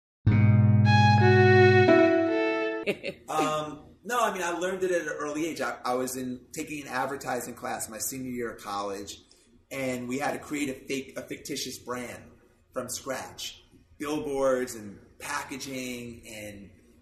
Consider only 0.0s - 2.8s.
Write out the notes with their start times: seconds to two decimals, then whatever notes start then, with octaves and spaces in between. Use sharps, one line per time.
0.27 G#2 B2
0.86 G#5
1.21 F#4
1.88 E4
2.29 A4